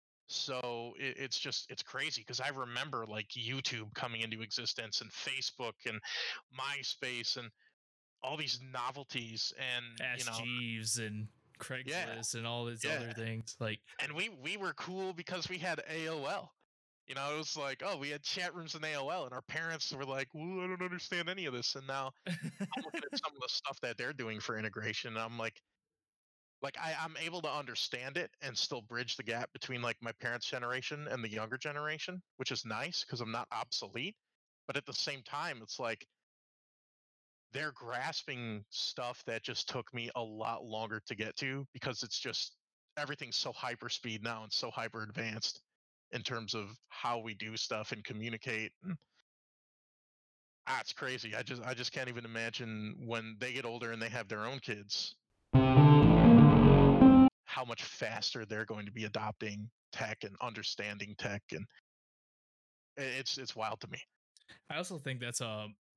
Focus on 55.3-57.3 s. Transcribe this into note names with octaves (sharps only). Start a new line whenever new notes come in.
C3
D3
A1
A#3
D3
F#1
C4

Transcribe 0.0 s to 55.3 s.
So it, it's just it's crazy because i remember like youtube coming into existence and facebook and myspace and all these novelties and ask you know jeeves and craigslist and all these Yeah. other things like and we we were cool because we had aol you know it was like oh we had chat rooms in aol and our parents were like well i don't understand any of this and now i'm looking at some of the stuff that they're doing for integration and i'm like like I, I'm able to understand it and still bridge the gap between like my parents' generation and the younger generation, which is nice because I'm not obsolete. But at the same time, it's like they're grasping stuff that just took me a lot longer to get to because it's just everything's so hyper speed now and so hyper advanced in terms of how we do stuff and communicate. Ah, it's crazy. I just I just can't even imagine when they get older and they have their own kids